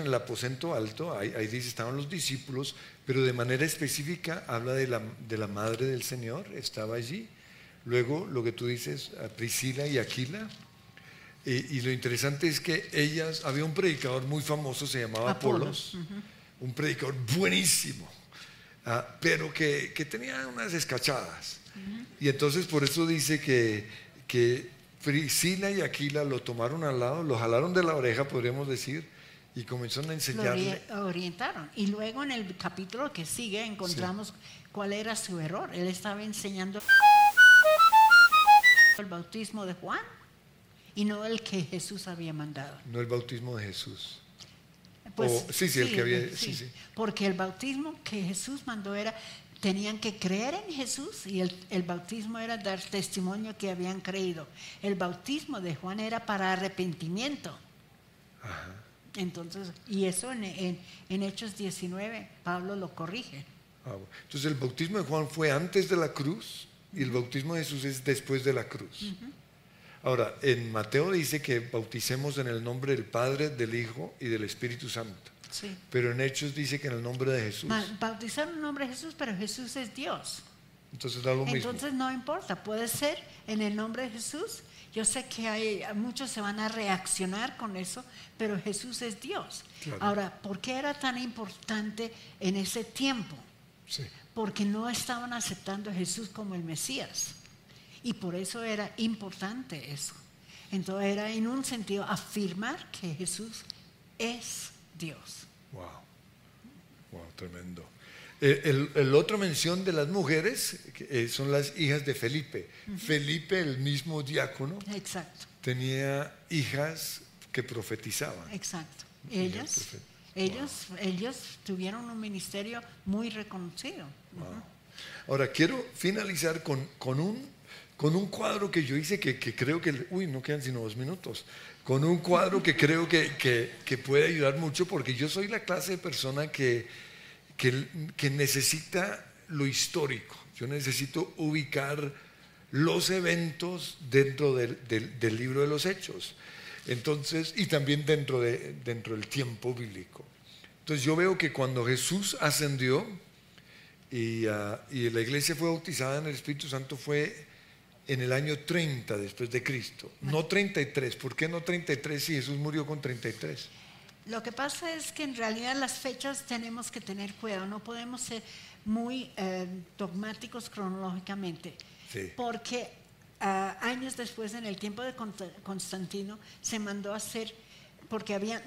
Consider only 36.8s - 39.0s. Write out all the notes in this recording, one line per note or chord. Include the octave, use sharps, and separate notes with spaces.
G6
G#5
F#6
D#5
E6
A5
F6
D#6
G#5
B6
A#6